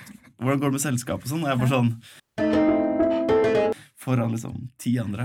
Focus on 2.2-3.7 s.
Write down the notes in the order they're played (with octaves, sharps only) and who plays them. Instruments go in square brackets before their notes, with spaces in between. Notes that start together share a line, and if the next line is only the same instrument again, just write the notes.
[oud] A3 [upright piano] D#4
[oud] C4 [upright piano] D#4
[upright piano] E4
E4
[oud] C4 [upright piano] A4
[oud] A3 [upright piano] A4
[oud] G#3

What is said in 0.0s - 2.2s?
Hvordan går det med selskapet og sånn? Og jeg var sånn